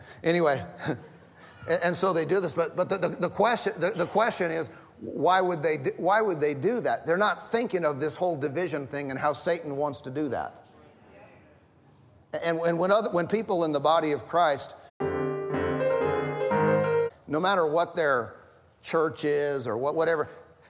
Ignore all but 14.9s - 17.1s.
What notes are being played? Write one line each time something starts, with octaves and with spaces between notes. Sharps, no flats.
F2 D3 G4
F2 D3
C5
A#4
F2 D3 G#4
G#4
C5
G#2 D#3 A#4
C5
A#4